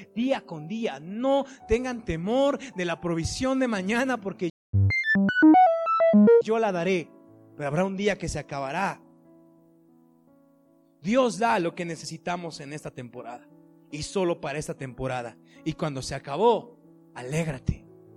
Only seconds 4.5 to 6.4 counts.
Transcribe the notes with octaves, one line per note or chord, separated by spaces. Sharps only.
G2
C7
A6
G3
F#6
D#4
F#5
E5
E6
E5
G#3
A#4